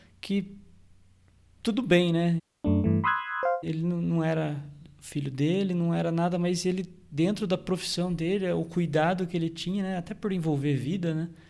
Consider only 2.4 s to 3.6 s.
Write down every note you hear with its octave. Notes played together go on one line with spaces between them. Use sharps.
F#2 A3 D4
G2 E3 A3
B5 C6 D#6 E6 F#6 G#6
C5 F5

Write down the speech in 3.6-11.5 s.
Ele não era filho dele, não era nada, mas ele dentro da profissão dele, o cuidado que ele tinha, né? Até por envolver vida, né?